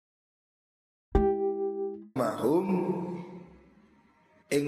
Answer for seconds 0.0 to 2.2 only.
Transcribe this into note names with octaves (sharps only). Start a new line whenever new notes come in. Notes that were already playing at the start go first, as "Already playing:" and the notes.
G#3 E4 G4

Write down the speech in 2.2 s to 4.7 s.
mahum ing